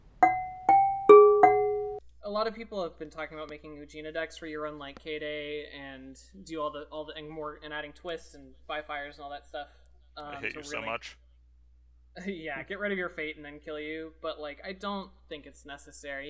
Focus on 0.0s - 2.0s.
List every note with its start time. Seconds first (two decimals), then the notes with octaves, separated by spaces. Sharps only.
0.23 F#5
0.69 G5
1.09 G#4
1.43 F#5